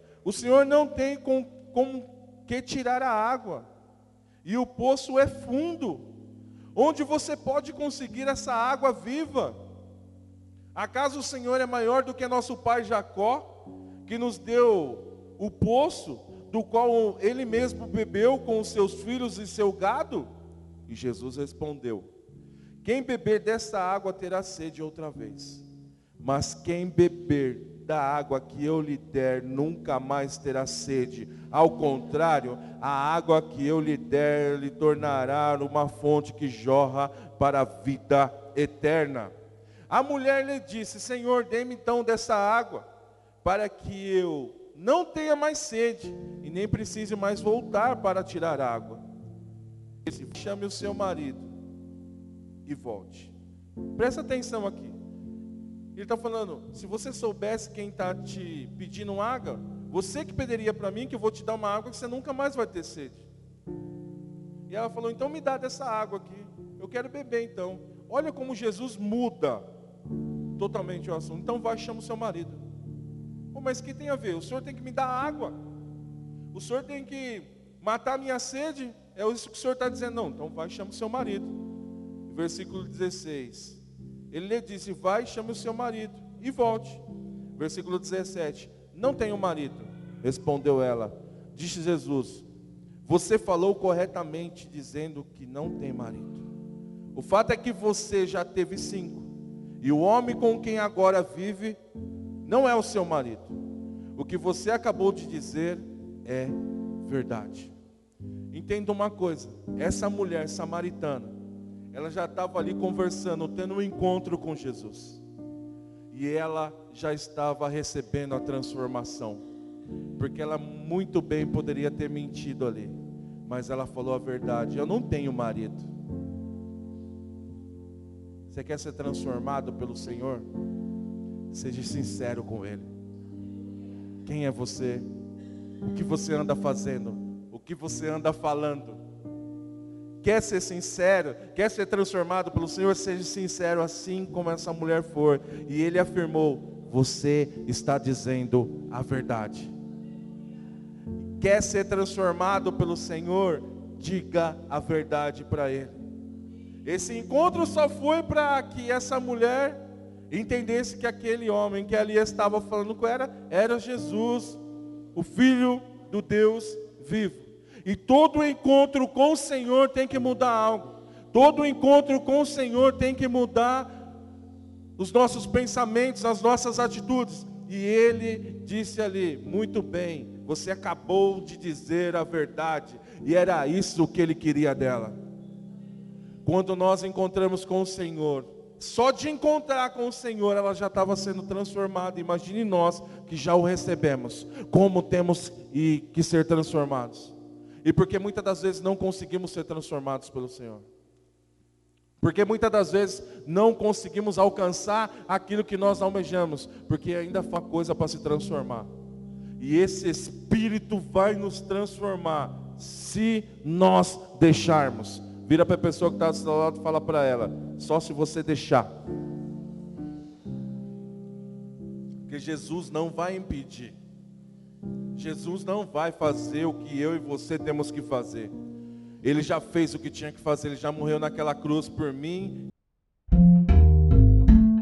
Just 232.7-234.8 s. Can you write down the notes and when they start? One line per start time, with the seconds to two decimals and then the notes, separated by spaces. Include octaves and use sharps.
233.32 F3
233.69 D#2
234.11 G#1
234.48 A3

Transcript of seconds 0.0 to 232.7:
O Senhor não tem com, com que tirar a água, e o poço é fundo. Onde você pode conseguir essa água viva? Acaso o Senhor é maior do que nosso pai Jacó, que nos deu o poço do qual ele mesmo bebeu com os seus filhos e seu gado? E Jesus respondeu: Quem beber dessa água terá sede outra vez, mas quem beber da água que eu lhe der nunca mais terá sede. Ao contrário, a água que eu lhe der lhe tornará uma fonte que jorra para a vida eterna. A mulher lhe disse: Senhor, dê-me então dessa água, para que eu não tenha mais sede e nem precise mais voltar para tirar água. Chame o seu marido e volte. Presta atenção aqui. Ele está falando: se você soubesse quem está te pedindo água, você que pediria para mim que eu vou te dar uma água que você nunca mais vai ter sede. E ela falou: Então me dá dessa água aqui. Eu quero beber então. Olha como Jesus muda totalmente o assunto. Então vai, chama o seu marido. Oh, mas que tem a ver? O senhor tem que me dar água. O senhor tem que matar a minha sede. É isso que o senhor está dizendo. Não, então vai, chama o seu marido. Versículo 16. Ele lhe disse: Vai, chame o seu marido e volte. Versículo 17. Não tenho marido. Respondeu ela. Disse Jesus: Você falou corretamente, dizendo que não tem marido. O fato é que você já teve cinco. E o homem com quem agora vive não é o seu marido. O que você acabou de dizer é verdade. Entenda uma coisa: essa mulher samaritana, ela já estava ali conversando, tendo um encontro com Jesus. E ela já estava recebendo a transformação. Porque ela muito bem poderia ter mentido ali. Mas ela falou a verdade: Eu não tenho marido. Você quer ser transformado pelo Senhor? Seja sincero com Ele. Quem é você? O que você anda fazendo? O que você anda falando? Quer ser sincero? Quer ser transformado pelo Senhor? Seja sincero, assim como essa mulher for. E ele afirmou: Você está dizendo a verdade. Quer ser transformado pelo Senhor? Diga a verdade para Ele. Esse encontro só foi para que essa mulher entendesse que aquele homem que ali estava falando com ela era Jesus, o Filho do Deus vivo. E todo encontro com o Senhor tem que mudar algo. Todo encontro com o Senhor tem que mudar os nossos pensamentos, as nossas atitudes. E ele disse ali: Muito bem, você acabou de dizer a verdade. E era isso que ele queria dela. Quando nós encontramos com o Senhor, só de encontrar com o Senhor, ela já estava sendo transformada. Imagine nós que já o recebemos, como temos que ser transformados. E porque muitas das vezes não conseguimos ser transformados pelo Senhor. Porque muitas das vezes não conseguimos alcançar aquilo que nós almejamos, porque ainda falta coisa para se transformar. E esse Espírito vai nos transformar se nós deixarmos. Vira para a pessoa que está do seu lado e fala para ela: só se você deixar. Porque Jesus não vai impedir. Jesus não vai fazer o que eu e você temos que fazer. Ele já fez o que tinha que fazer, ele já morreu naquela cruz por mim